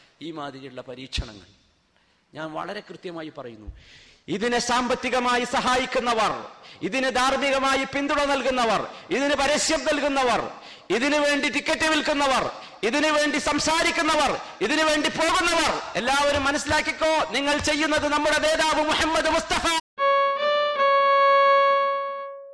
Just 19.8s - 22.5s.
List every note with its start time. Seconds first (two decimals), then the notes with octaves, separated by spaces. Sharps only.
19.99 C#5
20.38 D5
20.78 C#5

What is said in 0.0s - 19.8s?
ഈ മാതിരിയുള്ള പരീക്ഷണങ്ങൾ. ഞാൻ വളരെ കൃത്യമായി പറയുന്നു. ഇതിനെ സാമ്പത്തികമായി സഹായിക്കുന്നവർ ഇതിന് ധാർമ്മികമായി പിന്തുണ നൽകുന്നവർ ഇതിന് പരസ്യം നൽകുന്നവർ ഇതിനു വേണ്ടി ടിക്കറ്റ് വിൽക്കുന്നവർ ഇതിനു വേണ്ടി സംസാരിക്കുന്നവർ ഇതിനു വേണ്ടി പോകുന്നവർ എല്ലാവരും മനസ്സിലാക്കിക്കോ നിങ്ങൾ ചെയ്യുന്നത് നമ്മുടെ നേതാവ് മുഹമ്മദ് മുസ്തഫ